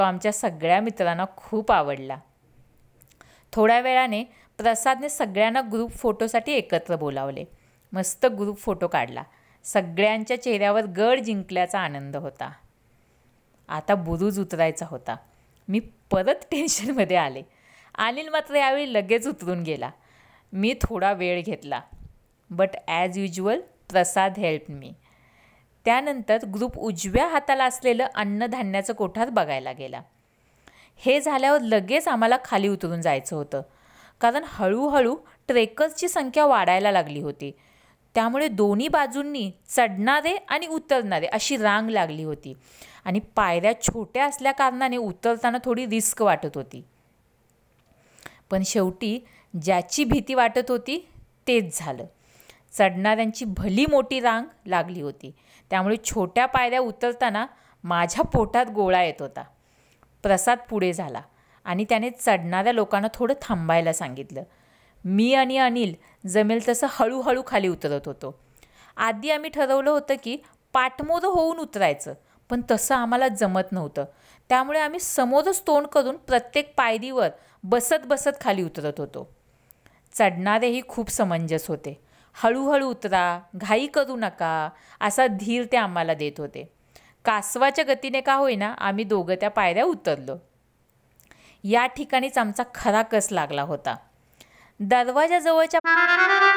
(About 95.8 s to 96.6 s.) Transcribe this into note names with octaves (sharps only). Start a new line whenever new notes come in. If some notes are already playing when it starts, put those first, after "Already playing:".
E4
F4
F4
F#4
G4
G4